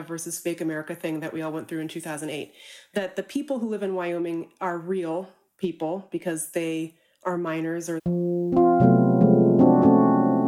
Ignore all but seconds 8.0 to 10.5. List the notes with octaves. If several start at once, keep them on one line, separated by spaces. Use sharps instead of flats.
F3
C4 F4
C3 F#3 A3 B3
F3 G#3 A3
C4 D4 F#4
A3 C4 C#4 F#4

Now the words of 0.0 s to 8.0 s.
versus fake America thing that we all went through in 2008. That the people who live in Wyoming are real people because they are miners or